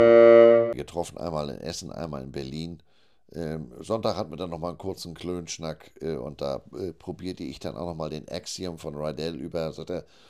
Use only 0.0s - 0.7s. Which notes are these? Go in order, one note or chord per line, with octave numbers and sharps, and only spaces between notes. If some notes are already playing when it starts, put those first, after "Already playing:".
Already playing: A#2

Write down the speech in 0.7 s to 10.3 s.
getroffen, einmal in Essen, einmal in Berlin. Ähm, Sonntag hatten wir dann nochmal einen kurzen Klönschnack äh, und da äh, probierte ich dann auch nochmal den Axiom von Rydell über. Sagt er,